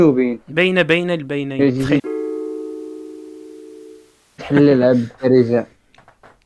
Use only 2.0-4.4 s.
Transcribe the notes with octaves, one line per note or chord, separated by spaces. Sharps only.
D#4 F#4 G4 A4